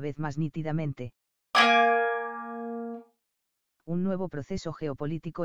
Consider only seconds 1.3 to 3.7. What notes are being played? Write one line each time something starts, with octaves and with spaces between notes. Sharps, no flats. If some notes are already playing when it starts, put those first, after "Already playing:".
A#3 G#5 D6